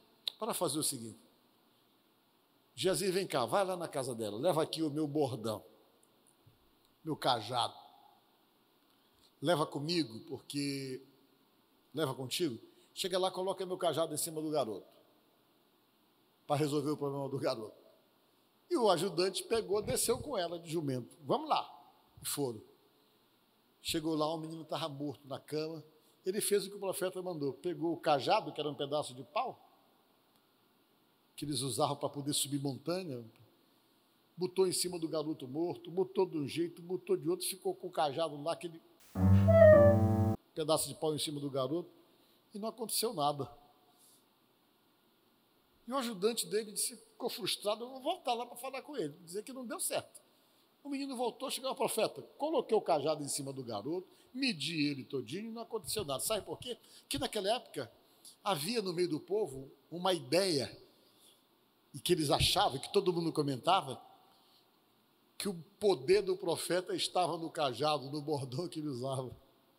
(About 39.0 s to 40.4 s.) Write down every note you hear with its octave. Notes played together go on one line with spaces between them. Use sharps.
F#2
G2
E5
D#5
A2 D5